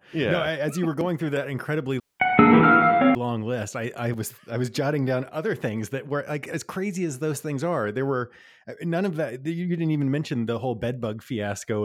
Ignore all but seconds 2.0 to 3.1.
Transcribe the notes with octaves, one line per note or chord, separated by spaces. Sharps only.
F#5
A#3 D4 G#4 E6
E3 A#3 E4 G4 B4
F5 E6 F6
F5
C4 C#5 F5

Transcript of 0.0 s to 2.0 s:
Yeah. No, I, as you were going through that incredibly